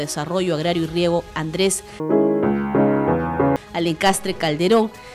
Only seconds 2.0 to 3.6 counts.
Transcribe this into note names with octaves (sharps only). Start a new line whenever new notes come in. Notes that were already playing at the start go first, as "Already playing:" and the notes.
Already playing: D#3
G#3 C#4 E4 G#4
C#2
C#3 G#3 D#4
E2
C#3